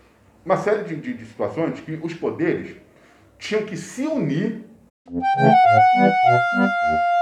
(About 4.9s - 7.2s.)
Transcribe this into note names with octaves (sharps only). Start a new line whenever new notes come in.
F2
G5
C#3 E3 A3 G5
F#5
A2 F5
F#5
E3 G3 B3
B2 F5
G3 B3
D#2